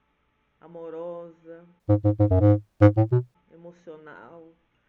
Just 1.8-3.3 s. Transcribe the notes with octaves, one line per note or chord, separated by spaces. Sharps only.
G#2
G#2
G#2
F#2
G#2
G#2
A2
B2